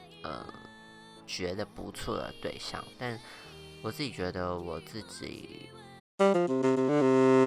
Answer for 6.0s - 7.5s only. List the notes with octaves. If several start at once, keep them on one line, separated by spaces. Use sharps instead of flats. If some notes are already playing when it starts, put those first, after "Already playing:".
G3
F3
C3
C3
C3
D3
C3